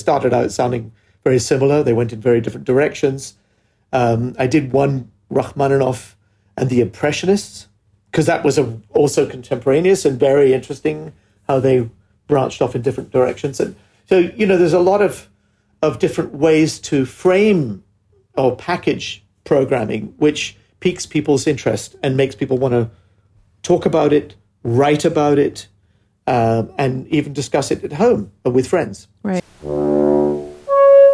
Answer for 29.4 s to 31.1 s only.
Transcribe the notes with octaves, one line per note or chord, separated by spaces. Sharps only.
D2
C#5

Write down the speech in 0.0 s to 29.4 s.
started out sounding very similar. They went in very different directions. Um, I did one Rachmaninoff and the Impressionists because that was a, also contemporaneous and very interesting how they branched off in different directions. And so, you know, there's a lot of of different ways to frame or package programming, which piques people's interest and makes people want to talk about it, write about it, um, and even discuss it at home with friends. Right.